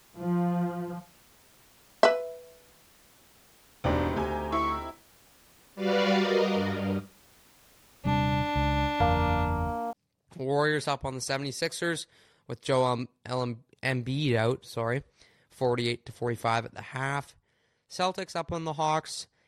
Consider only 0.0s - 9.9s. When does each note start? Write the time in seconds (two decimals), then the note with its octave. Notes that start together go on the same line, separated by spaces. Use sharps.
0.18 F3
2.03 B4 E5
3.84 E1 C#2 A2 C4 D4 D#4 G4
4.16 D2 G4 G#5 A#5
4.52 E4 C#6
5.76 G3 F#4 B4 D5 F5
6.15 A#4 D#5
6.53 G2
8.05 D#1 C3 G3 D4
8.56 C#2
9.00 F#1 E2 A#3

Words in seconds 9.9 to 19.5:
Warriors up on the 76ers with Joel Embiid out, sorry, 48 to 45 at the half. Celtics up on the Hawks,